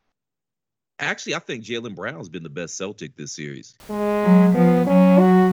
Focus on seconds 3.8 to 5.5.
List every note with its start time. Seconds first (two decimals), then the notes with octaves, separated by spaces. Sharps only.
3.90 G#3
4.23 F#3
4.54 F3 B3
4.87 F#3 C#4
5.19 F#4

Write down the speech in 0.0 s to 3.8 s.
Actually, I think Jaylen Brown's been the best Celtic this series.